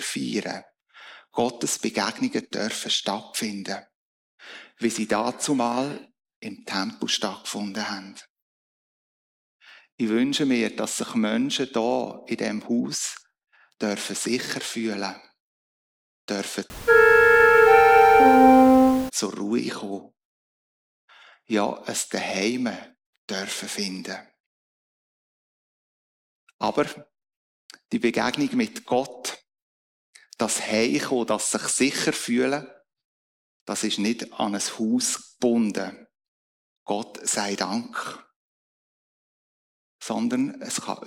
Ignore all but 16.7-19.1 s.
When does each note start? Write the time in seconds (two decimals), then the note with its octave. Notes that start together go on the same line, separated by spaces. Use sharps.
16.88 A4 A#4 G#6
17.66 G5
18.21 C4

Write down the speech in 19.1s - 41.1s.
zur Ruhe kommen. Ja, es Daheim dürfen finden. Aber die Begegnung mit Gott, das Heimkommen, das sich sicher fühlen, das ist nicht an ein Haus gebunden. Gott sei Dank. Sondern es kann